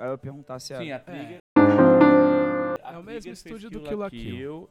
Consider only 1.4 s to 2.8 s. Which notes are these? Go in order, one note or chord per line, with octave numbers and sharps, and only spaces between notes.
G#2 D4
F3 C4
D4